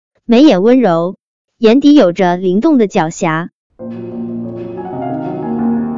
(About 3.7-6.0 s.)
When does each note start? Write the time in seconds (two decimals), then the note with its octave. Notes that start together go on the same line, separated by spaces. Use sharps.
3.79 A#1 C5
3.95 F#3
4.11 A#1
4.28 A#1
4.44 F2 C#5
4.60 F#3
4.76 F#3 G#5
4.85 F#5
4.92 C3 D#5
5.02 F5
5.09 D#3 F#5
5.26 F#3
5.43 D#2 G#5
5.59 D#2